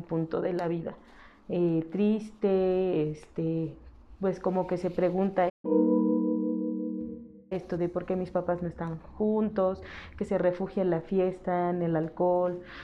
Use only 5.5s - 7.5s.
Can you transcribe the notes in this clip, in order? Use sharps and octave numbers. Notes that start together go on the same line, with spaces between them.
G3 A#3 D#4 A#4 B4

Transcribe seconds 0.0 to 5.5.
punto de la vida? Eh, triste, este, pues como que se pregunta